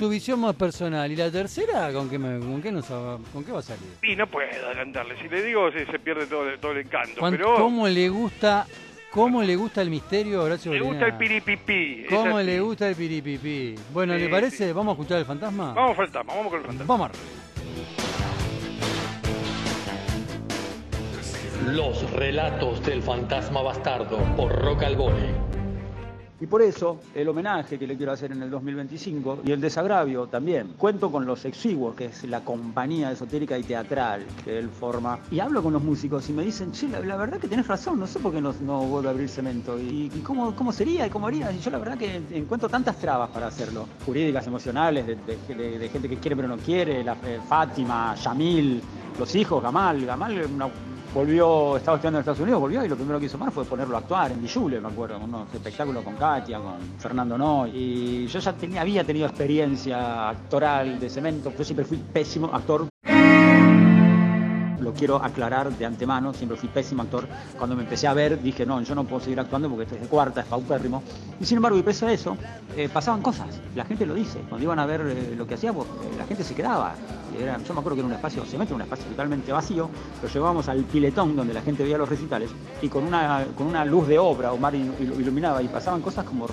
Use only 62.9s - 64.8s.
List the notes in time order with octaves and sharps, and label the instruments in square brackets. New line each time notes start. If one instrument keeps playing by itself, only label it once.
[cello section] A2 F3 A3 C4 C#4 D#4